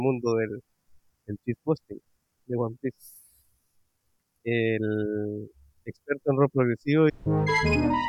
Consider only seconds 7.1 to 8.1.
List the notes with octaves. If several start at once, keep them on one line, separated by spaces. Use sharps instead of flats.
G#2 D#3
A4 B5 G#6 C7
D#2 G#3 D#7
B2 D4 D#4
A#5 B5